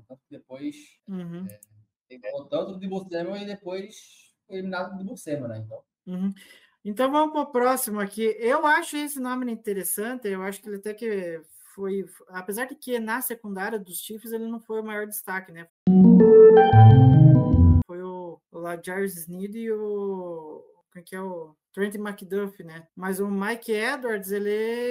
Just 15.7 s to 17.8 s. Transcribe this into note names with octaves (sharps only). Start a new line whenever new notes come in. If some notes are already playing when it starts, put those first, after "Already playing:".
F#3
A#3
A4
G5
A2
C3
D#3
B3
F2